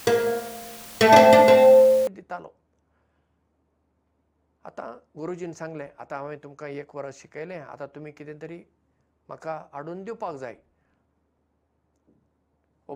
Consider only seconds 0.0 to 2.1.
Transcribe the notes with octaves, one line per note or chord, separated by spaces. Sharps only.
A#3
A3
D4
C4
D4
C4